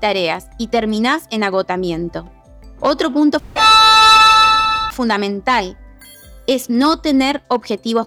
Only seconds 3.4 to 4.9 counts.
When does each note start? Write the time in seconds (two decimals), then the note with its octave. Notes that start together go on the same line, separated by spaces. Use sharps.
3.57 A5 E6